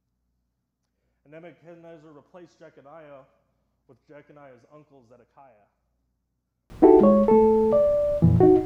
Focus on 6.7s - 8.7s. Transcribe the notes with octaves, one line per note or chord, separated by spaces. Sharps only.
D#4 E4 F#4 G4 A4
G#3 C#5
A3 A4
D5
F2 A#2 E3
D#4 F#4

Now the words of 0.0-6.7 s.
And Nebuchadnezzar replaced Jeconiah with Jeconiah's uncle Zedekiah.